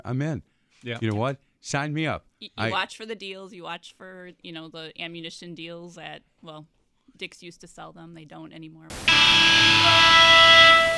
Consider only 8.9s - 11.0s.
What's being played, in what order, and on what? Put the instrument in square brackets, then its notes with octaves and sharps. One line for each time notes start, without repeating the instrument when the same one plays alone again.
[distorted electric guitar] D4 E4
[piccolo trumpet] E5